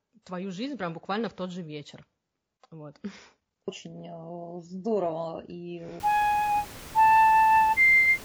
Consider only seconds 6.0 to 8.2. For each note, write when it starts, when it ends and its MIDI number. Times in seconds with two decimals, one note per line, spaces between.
6.03 6.59 80
6.95 7.72 81
7.76 8.12 96